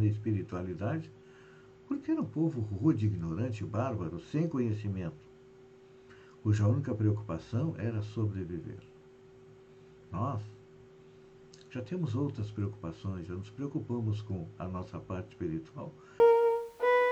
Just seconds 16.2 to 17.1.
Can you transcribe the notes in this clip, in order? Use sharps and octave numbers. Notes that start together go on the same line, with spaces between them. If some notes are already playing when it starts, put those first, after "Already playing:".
Already playing: A#4
B4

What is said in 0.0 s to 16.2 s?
na espiritualidade, porque era um povo rude, ignorante, bárbaro, sem conhecimento, cuja única preocupação era sobreviver. Nós já temos outras preocupações, já nos preocupamos com a nossa parte espiritual.